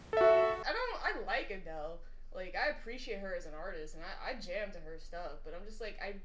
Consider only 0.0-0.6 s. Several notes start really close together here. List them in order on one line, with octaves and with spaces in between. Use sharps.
A4 E5 F#4